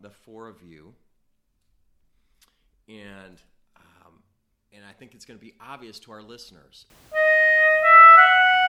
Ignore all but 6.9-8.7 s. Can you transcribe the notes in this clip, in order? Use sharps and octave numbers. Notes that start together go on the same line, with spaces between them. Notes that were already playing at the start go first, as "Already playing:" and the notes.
D#5
E5
F#5